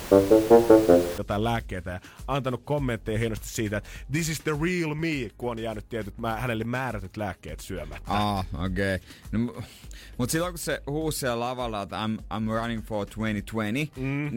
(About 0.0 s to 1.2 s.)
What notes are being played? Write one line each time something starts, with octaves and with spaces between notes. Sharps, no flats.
G2
A2
A#2
A2
F2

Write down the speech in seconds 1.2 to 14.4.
jotain lääkkeitä ja antanut kommentteja hienosti siitä, että this is the real me, kun on jäänyt tietyt mä, hänelle määrätyt lääkkeet syömättä. Ah, okei. Okay. No, mu- mut silloin kun se huusi siellä lavalla, että I'm, I'm running for 2020, mm.